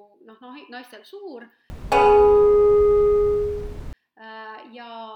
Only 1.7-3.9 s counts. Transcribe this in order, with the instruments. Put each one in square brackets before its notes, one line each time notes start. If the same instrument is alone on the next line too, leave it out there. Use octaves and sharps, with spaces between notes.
[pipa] B3 C#4 [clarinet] G#4